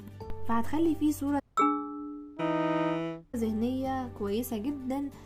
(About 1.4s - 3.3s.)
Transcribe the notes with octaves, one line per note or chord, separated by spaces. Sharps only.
D4 G#4 E6
E3 D#4